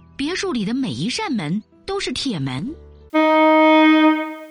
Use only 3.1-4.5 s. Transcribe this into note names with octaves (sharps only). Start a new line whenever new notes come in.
D#4